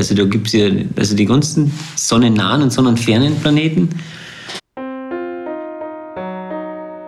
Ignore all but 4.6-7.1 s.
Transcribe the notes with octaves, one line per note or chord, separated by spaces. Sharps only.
C4
F4
D#4
D#4
F#3
D#4